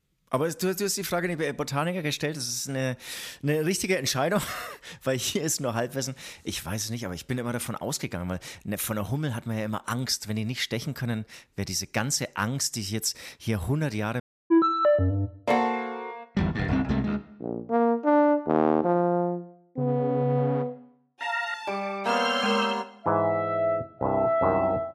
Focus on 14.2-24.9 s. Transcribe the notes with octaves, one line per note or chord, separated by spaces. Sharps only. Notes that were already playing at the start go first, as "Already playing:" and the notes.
E4
E6
D5
F#2
G2
A#3 F#4 A4 C5 D5 F#5
G1 E2 G3
E1 G2
D1 C2 G#2 C4
C2 C3 G#3 A3
D2 G#3
A#1
A#3
D4
D#2
F3
C#3 B3
F5 A5 A#5
G3 D6
A#3 B3 C#5 C6 E6 F6 G6
G#3 A#4
G#2 E3 E5
C2 G2 E5
C2 F#2 D#3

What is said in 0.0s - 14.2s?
Aber du, du, hast die Frage nicht bei Botaniker gestellt. Das ist eine, eine richtige Entscheidung, weil hier ist nur Halbwissen. Ich weiß es nicht, aber ich bin immer davon ausgegangen, weil ne, von der Hummel hat man ja immer Angst. Wenn die nicht stechen können, wäre diese ganze Angst, die ich jetzt hier 100 Jahre